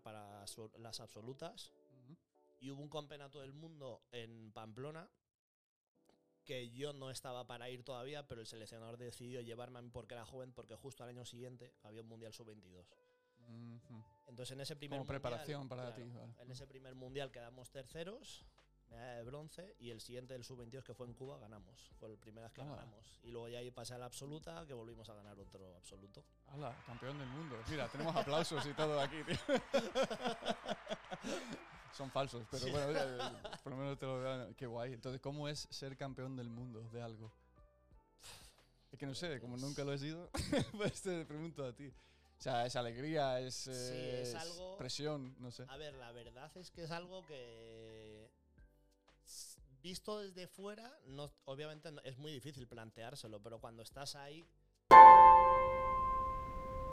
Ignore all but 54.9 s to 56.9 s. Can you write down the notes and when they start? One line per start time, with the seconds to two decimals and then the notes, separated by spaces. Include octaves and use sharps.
54.91 G3 F#4 C5 A5